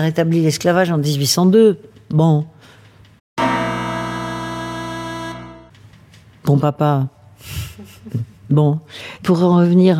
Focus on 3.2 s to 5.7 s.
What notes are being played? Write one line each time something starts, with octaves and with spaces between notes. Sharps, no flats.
B1 A#3 C4 E4 E5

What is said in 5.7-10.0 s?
Bon papa. Bon. Pour en revenir